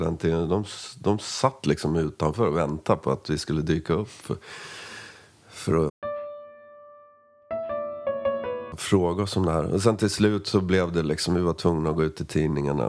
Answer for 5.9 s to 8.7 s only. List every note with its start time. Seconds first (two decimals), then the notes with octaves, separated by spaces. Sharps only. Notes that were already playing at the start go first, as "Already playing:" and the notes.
6.03 D5
7.51 E5
7.69 D5
8.07 C#5
8.25 C#5
8.44 B4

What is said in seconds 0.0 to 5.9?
den tiden. De, de satt liksom utanför och väntade på att vi skulle dyka upp. För, för